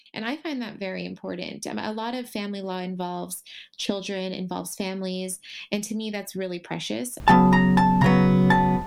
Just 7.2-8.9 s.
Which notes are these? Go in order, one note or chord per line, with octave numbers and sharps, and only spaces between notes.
C#3 F#3 B3 A5
A#5
A5
C#3 F#3 B3 A#5
A5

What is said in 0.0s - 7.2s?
And I find that very important. Um, a lot of family law involves children, involves families. And to me, that's really precious.